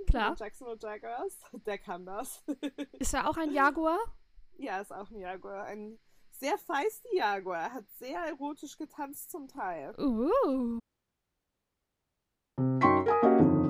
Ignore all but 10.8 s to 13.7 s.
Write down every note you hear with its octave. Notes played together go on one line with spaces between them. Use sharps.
C3
F#2 D#4 G5 C6 C#6 B6
A#4 G#5 D#6
A#3 C#4 F#4 G4 D#5 F#5
G1 F2 D#3